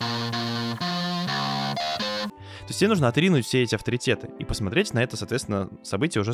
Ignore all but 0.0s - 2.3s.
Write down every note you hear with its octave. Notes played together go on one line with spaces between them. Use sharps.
A#2
A#2
F3
C#2
D#5 F5
G#3 C5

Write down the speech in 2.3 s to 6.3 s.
То есть тебе нужно отринуть все эти авторитеты и посмотреть на это, соответственно, событие уже